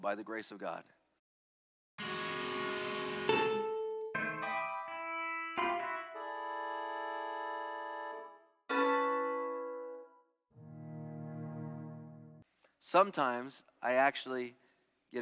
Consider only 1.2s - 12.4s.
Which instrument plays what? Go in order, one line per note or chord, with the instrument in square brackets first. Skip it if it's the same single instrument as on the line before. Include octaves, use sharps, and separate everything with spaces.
[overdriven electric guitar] G#3 F#4
[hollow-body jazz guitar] A4
[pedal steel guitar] D#3 A3 C5
E5 G5 B5 D6 D#6
E4
F4 G4 F5 B5 C6
E4 F#4 E5
[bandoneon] E4 G#4 A4 D5
[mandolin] C#4 E4 B4 A5
[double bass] A#2 D#3